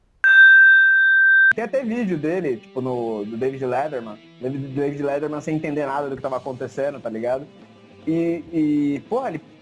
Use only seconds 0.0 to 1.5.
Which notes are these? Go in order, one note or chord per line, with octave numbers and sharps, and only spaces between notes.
G6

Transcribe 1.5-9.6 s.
Tem até vídeo dele, tipo, no, do David Letterman. David, David Letterman sem entender nada do que tava acontecendo, tá ligado? E, e pô, ele